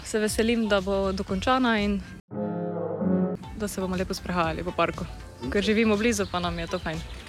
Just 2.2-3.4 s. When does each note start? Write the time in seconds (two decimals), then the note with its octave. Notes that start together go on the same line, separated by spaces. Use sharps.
2.31 G#2 D#3 F3 G#3
2.79 D#3
2.89 F3
3.00 F#2 C#3 F3 F#3 G#3